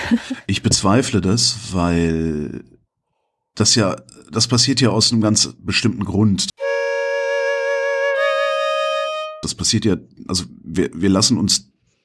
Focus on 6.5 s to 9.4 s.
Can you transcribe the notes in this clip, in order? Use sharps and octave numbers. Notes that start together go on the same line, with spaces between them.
A#4 C#5
D#5